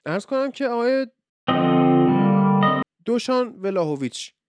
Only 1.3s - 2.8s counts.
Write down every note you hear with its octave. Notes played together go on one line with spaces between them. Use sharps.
D3 F3 C4 D#5
D3 G3 A#3
D#5
C4